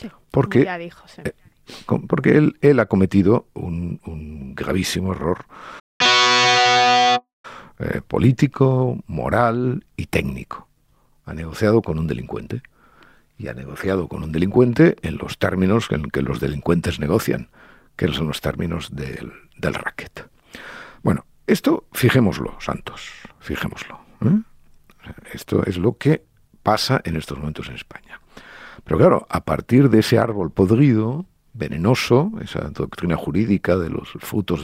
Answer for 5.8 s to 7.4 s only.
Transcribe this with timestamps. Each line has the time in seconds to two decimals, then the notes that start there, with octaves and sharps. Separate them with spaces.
6.01 B3 F#4